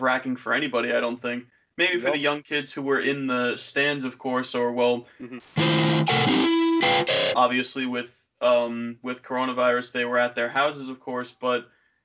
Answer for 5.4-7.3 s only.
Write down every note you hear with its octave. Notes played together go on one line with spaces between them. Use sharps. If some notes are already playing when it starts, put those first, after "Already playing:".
D#3 A3 E4 F4 C5
A2 C3 A4 A#4 F#5 G#5
B3 C4 D#4 G4
E4
F4 B4 F5 G5
C5 C#5 D#5